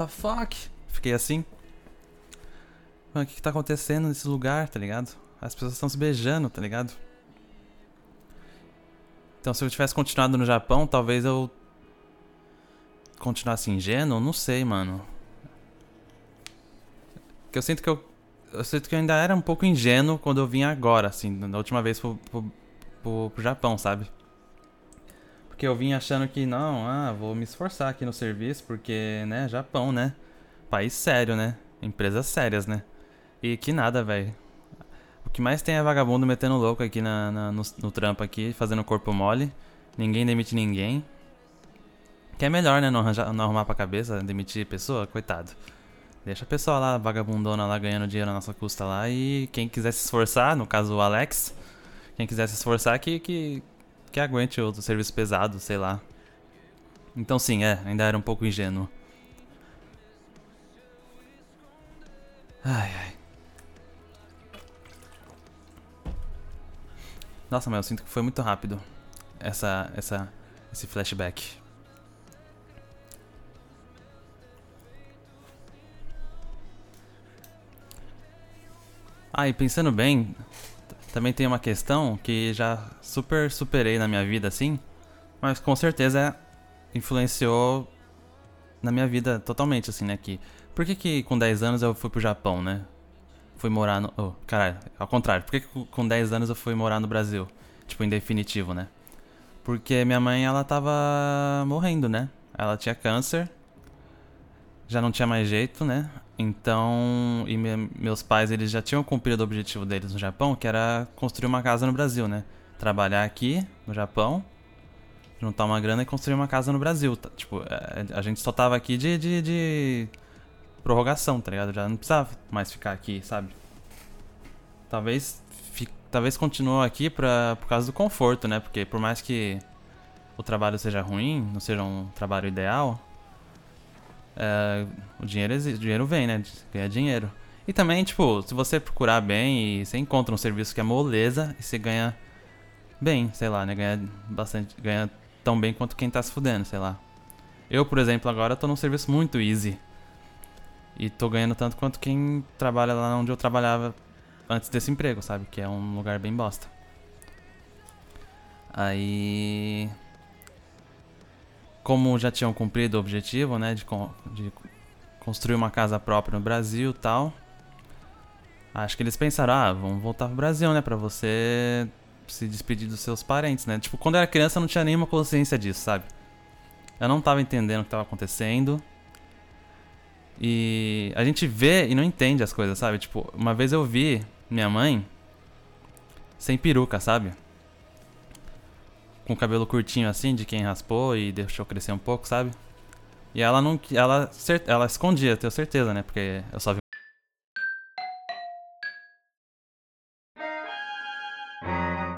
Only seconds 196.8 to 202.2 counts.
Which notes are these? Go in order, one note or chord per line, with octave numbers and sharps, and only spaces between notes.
A6
G6
F#5
F5
G#6
D#4 F5
G#5 F6 G6
F2 F#3 A#5 D#6